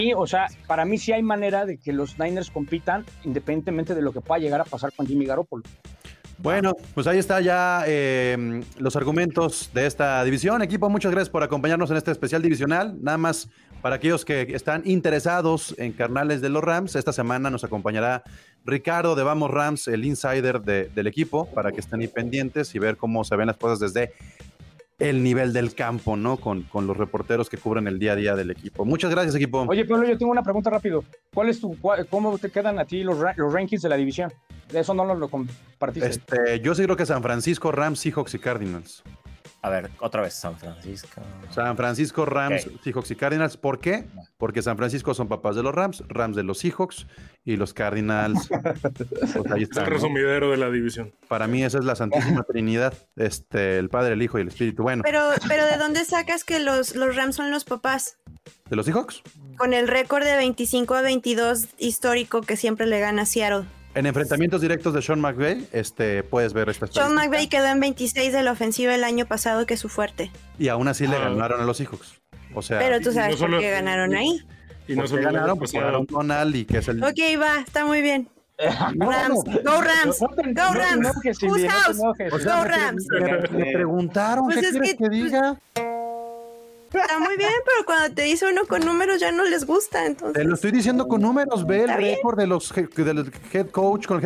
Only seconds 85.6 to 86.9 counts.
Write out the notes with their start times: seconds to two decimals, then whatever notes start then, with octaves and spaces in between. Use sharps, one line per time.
85.76 A#3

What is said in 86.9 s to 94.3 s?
Está muy bien, pero cuando te dice uno con números ya no les gusta, Te entonces. lo estoy diciendo con números, ve el récord de los del head coach con el